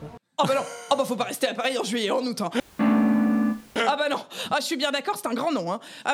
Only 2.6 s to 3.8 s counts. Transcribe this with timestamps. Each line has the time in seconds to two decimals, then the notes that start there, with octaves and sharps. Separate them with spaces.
2.79 A3 B3 C#4 D4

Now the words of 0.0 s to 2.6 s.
Quoi. Oh bah non, oh bah faut pas rester à Paris en juillet et en août. hein.